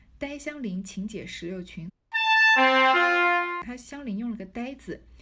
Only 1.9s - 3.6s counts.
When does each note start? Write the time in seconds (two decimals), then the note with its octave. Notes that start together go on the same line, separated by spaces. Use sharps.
2.14 A5
2.56 C4
2.93 F4